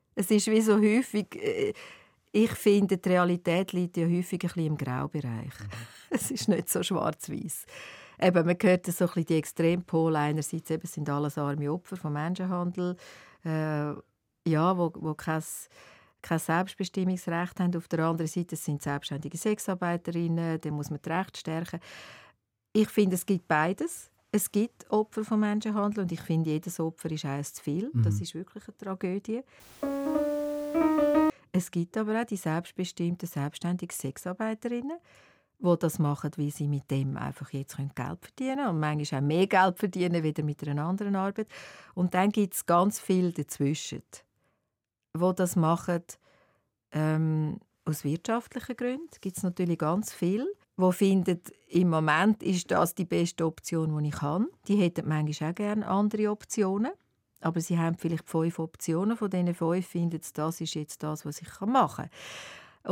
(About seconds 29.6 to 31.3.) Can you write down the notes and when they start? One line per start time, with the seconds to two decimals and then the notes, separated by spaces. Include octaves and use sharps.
29.83 C#4
30.06 D#4
30.15 D4
30.74 E4
30.81 D#4
30.98 D4
31.14 D#4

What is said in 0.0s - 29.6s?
Es ist wie so häufig... Ich finde, die Realität liegt ja häufig ein bisschen im Graubereich. Mhm. Es ist nicht so schwarz-weiß eben, man hört so ein bisschen die Extrempole. Einerseits eben sind alles arme Opfer von Menschenhandel, äh, ja, wo, wo kein, kein Selbstbestimmungsrecht haben. Auf der anderen Seite sind selbstständige Sexarbeiterinnen, da muss man das Recht stärken. Ich finde, es gibt beides. Es gibt Opfer von Menschenhandel und ich finde, jedes Opfer ist eins zu viel. Mhm. Das ist wirklich eine Tragödie.